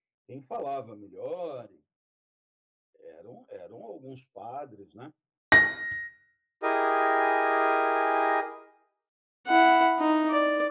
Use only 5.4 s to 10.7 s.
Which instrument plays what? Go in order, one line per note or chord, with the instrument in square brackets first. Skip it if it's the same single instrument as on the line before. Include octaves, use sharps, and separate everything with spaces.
[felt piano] A#6
[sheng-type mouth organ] E4 G4 G#4 A#4 D#5 G#5
[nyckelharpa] E4 F#5
D#4
D5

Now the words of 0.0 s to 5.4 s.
quem falava melhor eram, eram alguns padres, né?